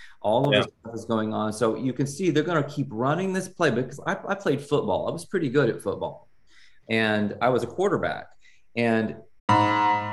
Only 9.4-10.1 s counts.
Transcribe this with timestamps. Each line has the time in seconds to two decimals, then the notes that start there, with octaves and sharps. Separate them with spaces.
9.49 G#2 B5